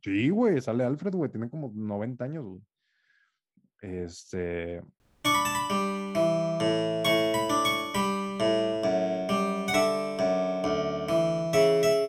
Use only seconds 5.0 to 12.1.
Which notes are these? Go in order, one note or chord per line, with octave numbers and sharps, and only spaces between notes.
D4 C#6
B5
A5
B5
G3
E3
A2
A2 C#6
B5
D4
C#6
G3 B5
A2
F#2
G3
F#5
D3 E5
F#2
D2
E3
C#3 E5
E5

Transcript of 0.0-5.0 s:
Sí, güey, sale Alfred, güey, tiene como 90 años, güey. Este.